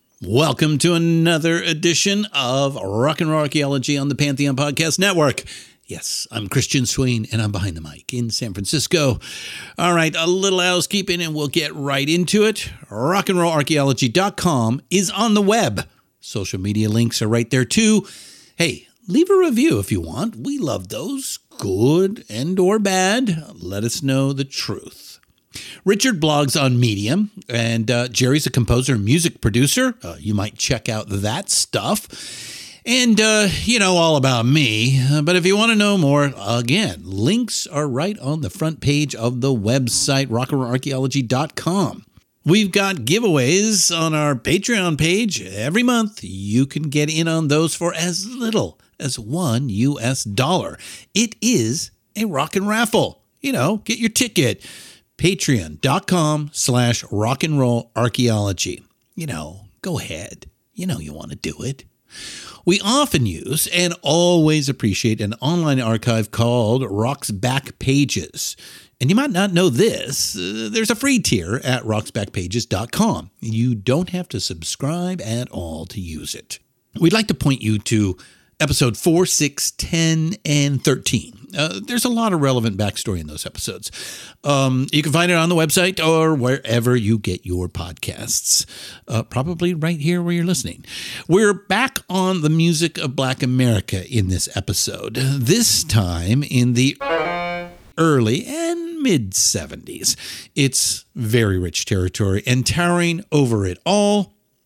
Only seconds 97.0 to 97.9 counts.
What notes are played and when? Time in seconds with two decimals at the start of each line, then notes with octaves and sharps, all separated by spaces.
97.02 C#4
97.09 E3
97.17 D#3
97.24 F3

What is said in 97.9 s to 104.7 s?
early and mid 70s. It's very rich territory, and towering over it all